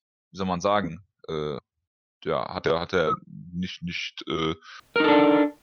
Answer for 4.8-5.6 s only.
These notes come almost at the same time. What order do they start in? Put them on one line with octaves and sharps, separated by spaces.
A#4 D#4 A4 D4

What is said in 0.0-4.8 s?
wie soll man sagen, äh, ja, hat er hat er nicht nicht äh,